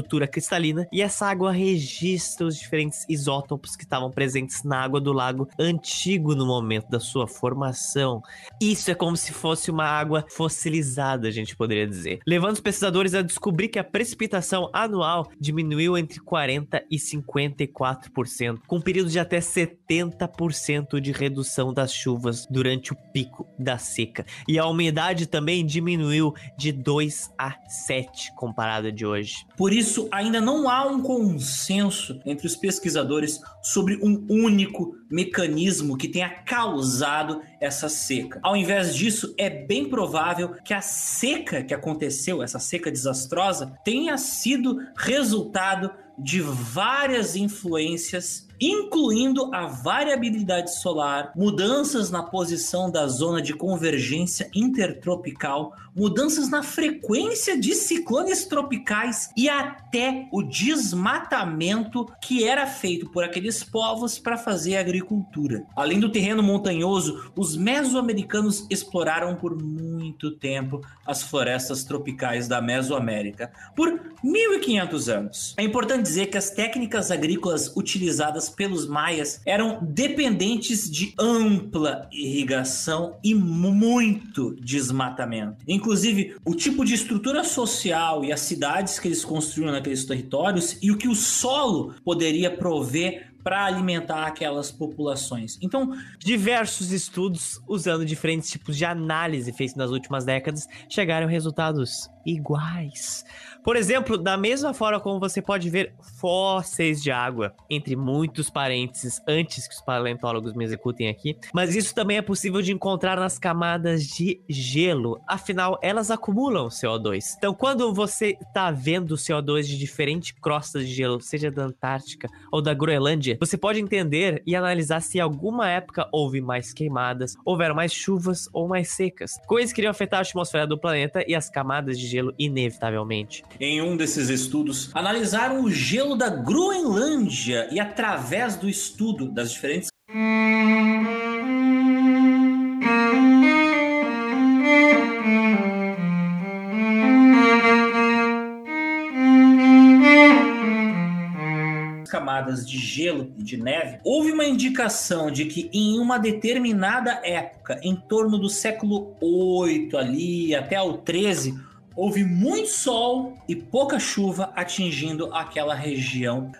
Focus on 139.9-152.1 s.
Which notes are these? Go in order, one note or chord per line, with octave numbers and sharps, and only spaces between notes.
A3
A#3
C4
A#3
C4
D#4
D4
A#3
C4
D4
A#3
A3
G3
F3
G3
A3
C4
A#3
A#3
A#3
D#4
C4
C4
D4
A#3
A3
F3
D#3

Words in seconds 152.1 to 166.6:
camadas de gelo e de neve, houve uma indicação de que em uma determinada época, em torno do século 8 ali até o 13, houve muito sol e pouca chuva atingindo aquela região.